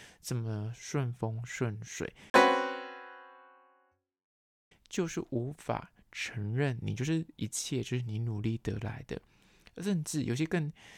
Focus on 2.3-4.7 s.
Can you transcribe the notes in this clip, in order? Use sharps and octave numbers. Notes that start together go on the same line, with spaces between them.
C4 C#4 F#4 B4